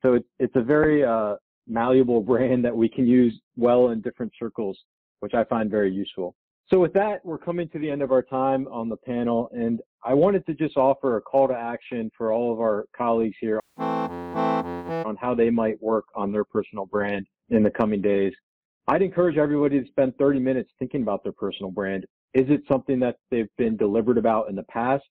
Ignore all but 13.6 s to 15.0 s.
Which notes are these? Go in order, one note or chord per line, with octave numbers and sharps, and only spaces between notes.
E3 A3 C4
F2
E3 A3 C4
F2
E3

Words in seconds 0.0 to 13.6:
So it's it's a very uh, malleable brand that we can use well in different circles, which I find very useful. So with that, we're coming to the end of our time on the panel, and I wanted to just offer a call to action for all of our colleagues here